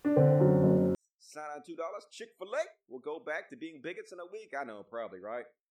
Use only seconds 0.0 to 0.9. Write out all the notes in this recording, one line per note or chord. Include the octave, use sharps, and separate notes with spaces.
D4
D3 C4
F#2
F#1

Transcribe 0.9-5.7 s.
Sign on $2. Chick fil A will go back to being bigots in a week. I know, probably, right?